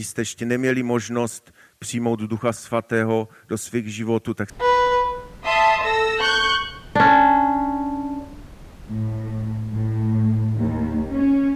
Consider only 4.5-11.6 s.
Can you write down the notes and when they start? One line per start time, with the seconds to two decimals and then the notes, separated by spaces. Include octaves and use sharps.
4.61 B4
5.45 E5 A5 C6 D#6
5.84 A4 E6 A#6
6.21 C#6 F#6 G6
6.95 C#4 D4
8.89 A2
9.71 A2
10.58 D#2
11.11 C#4